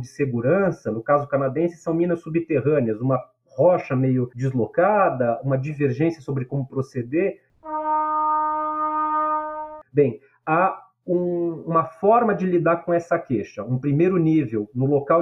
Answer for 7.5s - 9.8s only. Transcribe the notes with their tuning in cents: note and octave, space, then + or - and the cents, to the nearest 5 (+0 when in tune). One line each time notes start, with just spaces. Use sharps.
D#4 -25